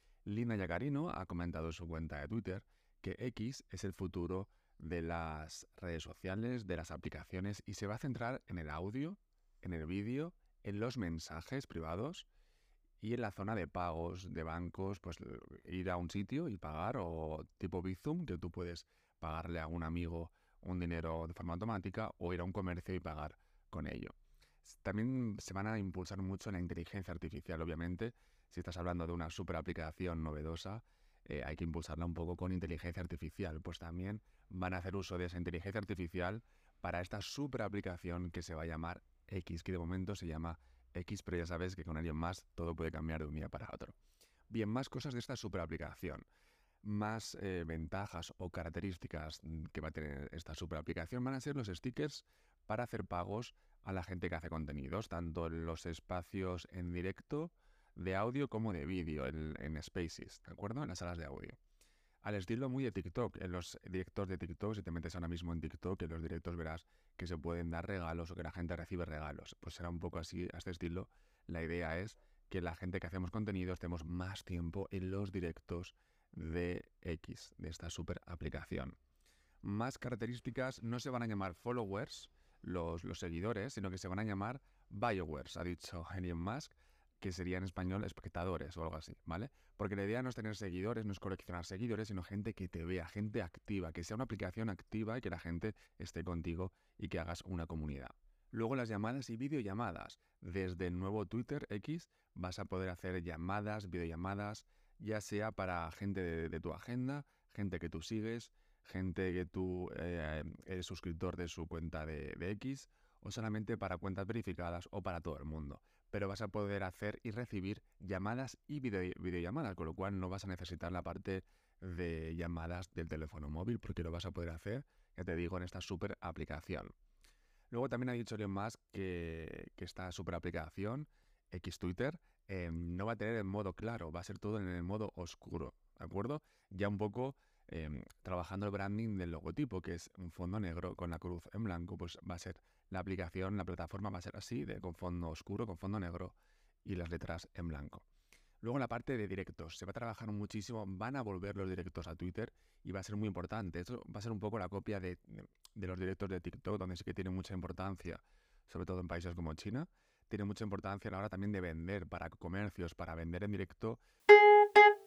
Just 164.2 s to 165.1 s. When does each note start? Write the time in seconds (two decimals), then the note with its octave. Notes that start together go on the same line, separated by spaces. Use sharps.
164.29 G#4
164.76 G#4